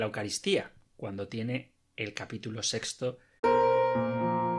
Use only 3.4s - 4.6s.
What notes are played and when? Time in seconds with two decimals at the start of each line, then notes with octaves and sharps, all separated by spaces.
3.43 B2 A#4 C5
3.95 A#2
4.21 F3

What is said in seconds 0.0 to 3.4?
Eucaristía, cuando tiene el capítulo sexto